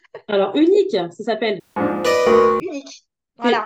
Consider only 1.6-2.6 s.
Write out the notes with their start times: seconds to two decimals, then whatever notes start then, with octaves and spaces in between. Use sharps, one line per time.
1.76 G#2 F3 D4
2.05 B4 D5 D#5
2.26 D2 F#4 A#4